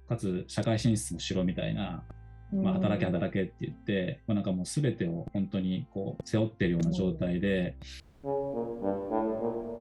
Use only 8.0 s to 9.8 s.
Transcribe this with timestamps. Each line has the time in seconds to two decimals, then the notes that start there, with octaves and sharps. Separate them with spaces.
8.25 C#3
8.53 A#2
8.82 G2
9.11 A2
9.40 A#2